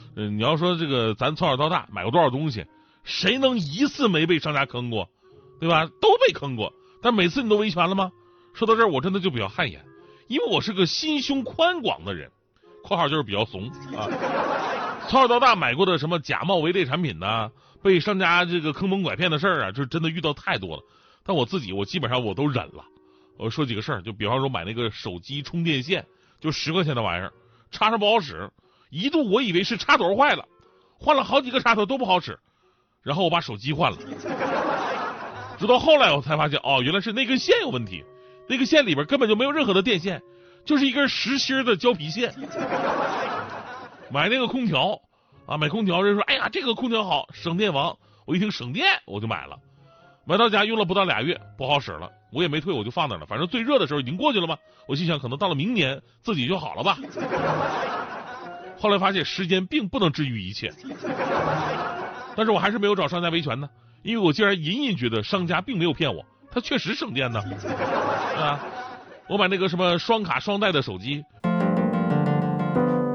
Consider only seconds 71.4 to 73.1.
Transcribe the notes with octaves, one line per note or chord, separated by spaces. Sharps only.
F3 A3
G2
G2 A#3
F3
D3
D3
D3
F3
G2 B3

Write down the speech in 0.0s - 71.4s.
嗯，你要说这个咱从小到大买过多少东西，谁能一次没被商家坑过，对吧？都被坑过，但每次你都维权了吗？说到这儿，我真的就比较汗颜，因为我是个心胸宽广的人。括号就是比较怂啊，从小到大买过的什么假冒伪劣产品呢？被商家这个坑蒙拐骗的事儿啊，就真的遇到太多了。但我自己，我基本上我都忍了。我说几个事儿，就比方说买那个手机充电线，就十块钱的玩意儿，插上不好使，一度我以为是插头坏了，换了好几个插头都不好使，然后我把手机换了。直到后来我才发现，哦，原来是那根线有问题，那个线里边根本就没有任何的电线。就是一根实心的胶皮线，买那个空调啊，买空调人说，哎呀，这个空调好，省电王。我一听省电，我就买了。买到家用了不到俩月，不好使了，我也没退，我就放那了。反正最热的时候已经过去了嘛，我心想可能到了明年自己就好了吧。后来发现时间并不能治愈一切，但是我还是没有找商家维权呢，因为我竟然隐隐觉得商家并没有骗我，他确实省电呢，啊。我买那个什么双卡双待的手机，